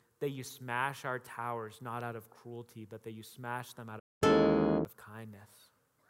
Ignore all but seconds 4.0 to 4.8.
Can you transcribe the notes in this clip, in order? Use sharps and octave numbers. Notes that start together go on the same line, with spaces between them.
D#2 E3 G#3 C#4 E4 A4